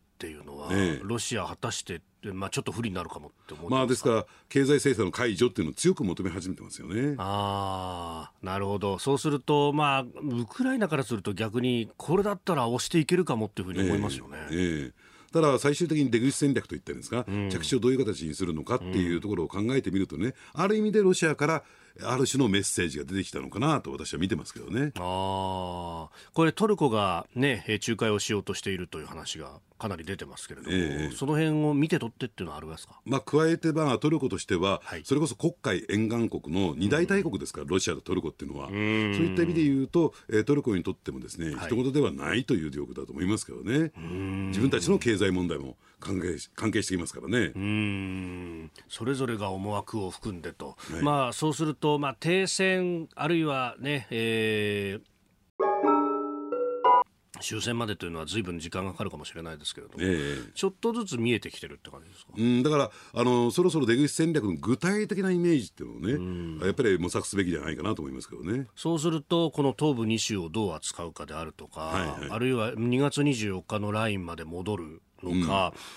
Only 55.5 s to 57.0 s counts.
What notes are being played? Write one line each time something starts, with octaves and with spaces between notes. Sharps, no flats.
G4 A4 D5 D#5 G#5
D4 G#4 A#5 E6
B4
A4 C5 F#5 G#5 B5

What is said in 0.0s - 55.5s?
っていうのは、ええ、ロシア果たしてまあ、ちょっと不利になるかもって思まあ、ですから、経済制裁の解除っていうのを強く求め始めてますよね。ああ、なるほど。そうすると、まあ、ウクライナからすると逆に、これだったら押していけるかもっていうふうに思いますよね。えー、えーただ最終的に出口戦略といったんですか、うん、着地をどういう形にするのかっていうところを考えてみるとね、ある意味でロシアからある種のメッセージが出てきたのかなと私は見てますけどね。ああ、これトルコがね、仲介をしようとしているという話がかなり出てますけれども、えー、その辺を見て取ってっていうのはありますか、まあ、加えて、まあ、トルコとしては、はい、それこそ黒海沿岸国の二大大国ですから、ロシアとトルコっていうのは、そういった意味で言うと、えー、トルコにとってもですね、はい、一言ではないという状況だと思いますけどね、自分たちの経済問題も関係関係していますからね。うん。それぞれが思惑を含んでと、はい、まあ、そうすると、まあ、停戦、あるいはね、えー